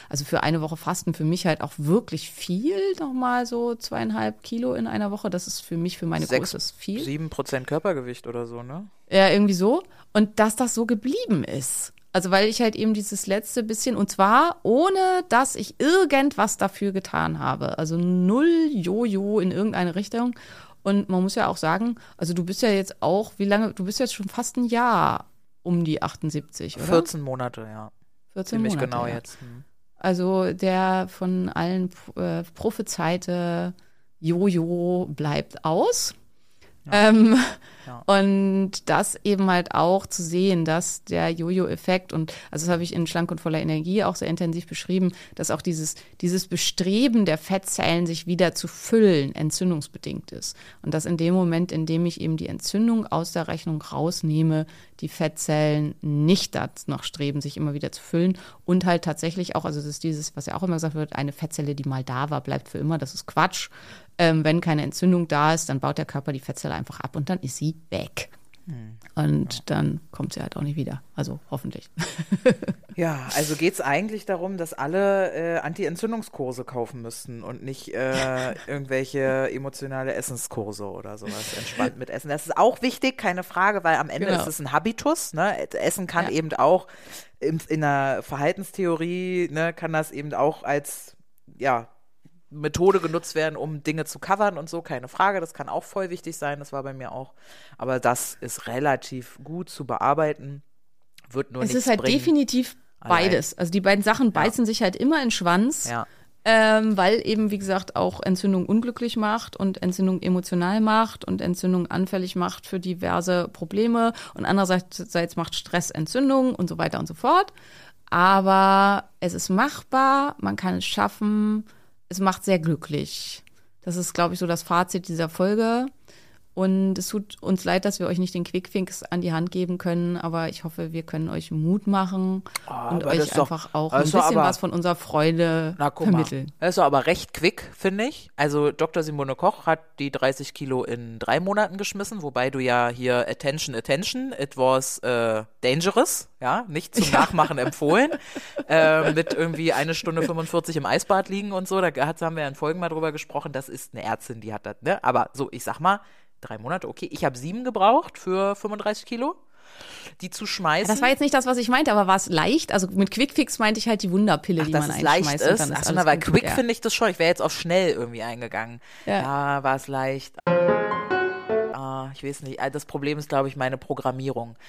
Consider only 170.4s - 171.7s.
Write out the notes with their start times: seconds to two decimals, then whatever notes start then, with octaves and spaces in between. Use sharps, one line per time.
170.47 F3
170.68 G#3
170.91 C6
171.11 F#4
171.49 A3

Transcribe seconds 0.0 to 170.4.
Also für eine Woche Fasten für mich halt auch wirklich viel, nochmal so zweieinhalb Kilo in einer Woche. Das ist für mich, für meine Sechs, Größe viel. Sieben Prozent Körpergewicht oder so, ne? Ja, irgendwie so. Und dass das so geblieben ist. Also weil ich halt eben dieses letzte bisschen, und zwar ohne, dass ich irgendwas dafür getan habe. Also null Jojo in irgendeine Richtung. Und man muss ja auch sagen, also du bist ja jetzt auch, wie lange, du bist jetzt schon fast ein Jahr um die 78, oder? 14 Monate, ja. 14 Ziemlich Monate, genau ja. jetzt. Hm. Also der von allen äh, prophezeite Jojo bleibt aus. Ja. Ähm, ja. Und das eben halt auch zu sehen, dass der Jojo-Effekt und also das habe ich in Schlank und voller Energie auch sehr intensiv beschrieben, dass auch dieses, dieses Bestreben der Fettzellen, sich wieder zu füllen, entzündungsbedingt ist. Und dass in dem Moment, in dem ich eben die Entzündung aus der Rechnung rausnehme, die Fettzellen nicht danach streben, sich immer wieder zu füllen und halt tatsächlich auch, also das ist dieses, was ja auch immer gesagt wird, eine Fettzelle, die mal da war, bleibt für immer, das ist Quatsch. Ähm, wenn keine Entzündung da ist, dann baut der Körper die Fettzelle einfach ab und dann ist sie weg. Hm. Und ja. dann kommt sie halt auch nicht wieder. Also hoffentlich. ja, also geht es eigentlich darum, dass alle äh, Anti-Entzündungskurse kaufen müssten und nicht äh, irgendwelche emotionale Essenskurse oder sowas entspannt mit Essen. Das ist auch wichtig, keine Frage, weil am Ende genau. ist es ein Habitus. Ne? Essen kann ja. eben auch in, in der Verhaltenstheorie, ne, kann das eben auch als ja, Methode genutzt werden, um Dinge zu covern und so, keine Frage. Das kann auch voll wichtig sein, das war bei mir auch. Aber das ist relativ gut zu bearbeiten, wird nur Es ist halt bringen. definitiv beides. Allein. Also die beiden Sachen beißen ja. sich halt immer in Schwanz. Ja. Ähm, weil eben, wie gesagt, auch Entzündung unglücklich macht und Entzündung emotional macht und Entzündung anfällig macht für diverse Probleme und andererseits macht Stress Entzündung und so weiter und so fort. Aber es ist machbar, man kann es schaffen, es macht sehr glücklich. Das ist, glaube ich, so das Fazit dieser Folge. Und es tut uns leid, dass wir euch nicht den Quickfix an die Hand geben können, aber ich hoffe, wir können euch Mut machen oh, und euch einfach doch, auch ein bisschen aber, was von unserer Freude na, vermitteln. Das ist aber recht quick, finde ich. Also Dr. Simone Koch hat die 30 Kilo in drei Monaten geschmissen, wobei du ja hier Attention, Attention, it was äh, dangerous, ja, nicht zum ja. Nachmachen empfohlen, äh, mit irgendwie eine Stunde 45 im Eisbad liegen und so. Da haben wir ja in Folgen mal drüber gesprochen. Das ist eine Ärztin, die hat das, ne? Aber so, ich sag mal, drei Monate, okay. Ich habe sieben gebraucht für 35 Kilo die zu schmeißen. Das war jetzt nicht das, was ich meinte, aber war es leicht? Also mit Quickfix meinte ich halt die Wunderpille, Ach, die man einschmeißt. leicht ist. ist Ach so, na, weil Quick ja. finde ich das schon. Ich wäre jetzt auf schnell irgendwie eingegangen. Ja, ja war es leicht.